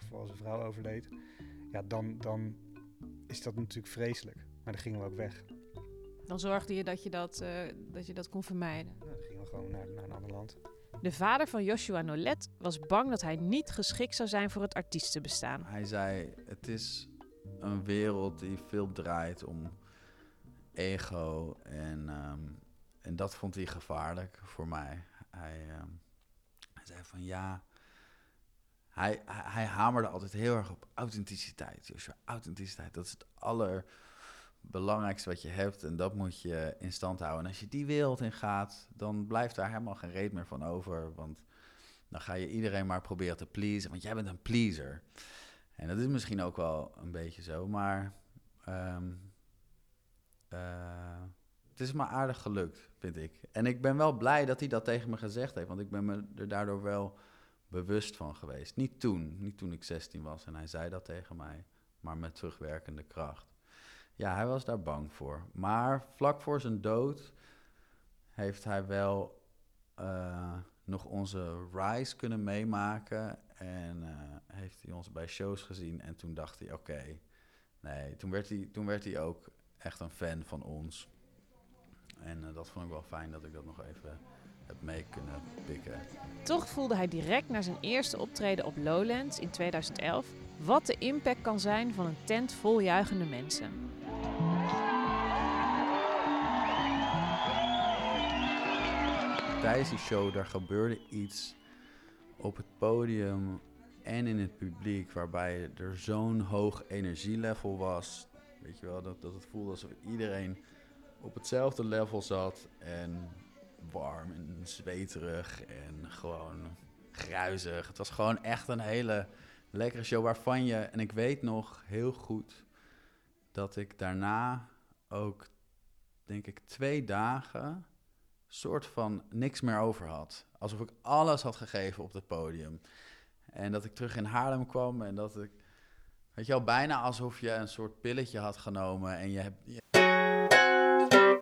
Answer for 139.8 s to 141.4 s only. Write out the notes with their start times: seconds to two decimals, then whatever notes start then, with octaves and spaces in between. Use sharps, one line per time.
139.94 F#3 F#4 G#4
140.51 C4 F#4 F#5 G#5
141.11 G3 C4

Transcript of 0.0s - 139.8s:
geval als een vrouw overleed. Ja, dan, dan is dat natuurlijk vreselijk. Maar dan gingen we ook weg. Dan zorgde je dat je dat, uh, dat, je dat kon vermijden? Ja, dan gingen we gewoon naar, naar een ander land. De vader van Joshua Nolet was bang dat hij niet geschikt zou zijn voor het artiestenbestaan. Hij zei: Het is een wereld die veel draait om ego. En, um, en dat vond hij gevaarlijk voor mij. Hij, um, hij zei van ja. Hij, hij, hij, hamerde altijd heel erg op authenticiteit. Joshua, authenticiteit, dat is het aller belangrijkste wat je hebt en dat moet je in stand houden. En als je die wereld in gaat, dan blijft daar helemaal geen reet meer van over. Want dan ga je iedereen maar proberen te pleasen, want jij bent een pleaser. En dat is misschien ook wel een beetje zo, maar um, uh, het is me aardig gelukt, vind ik. En ik ben wel blij dat hij dat tegen me gezegd heeft, want ik ben me er daardoor wel bewust van geweest. Niet toen, niet toen ik 16 was en hij zei dat tegen mij, maar met terugwerkende kracht. Ja, hij was daar bang voor. Maar vlak voor zijn dood heeft hij wel uh, nog onze rise kunnen meemaken. En uh, heeft hij ons bij shows gezien. En toen dacht hij, oké, nee, toen werd, hij, toen werd hij ook echt een fan van ons. En uh, dat vond ik wel fijn dat ik dat nog even heb mee kunnen pikken. Toch voelde hij direct na zijn eerste optreden op Lowlands in 2011 wat de impact kan zijn van een tent vol juichende mensen. Tijdens die show, daar gebeurde iets op het podium en in het publiek, waarbij er zo'n hoog energielevel was. Weet je wel, dat, dat het voelde alsof iedereen op hetzelfde level zat en warm en zweterig en gewoon gruizig. Het was gewoon echt een hele lekkere show waarvan je, en ik weet nog heel goed dat ik daarna ook, denk ik, twee dagen soort van niks meer over had. Alsof ik alles had gegeven op het podium. En dat ik terug in Haarlem kwam en dat ik, weet je wel, bijna alsof je een soort pilletje had genomen en je hebt, je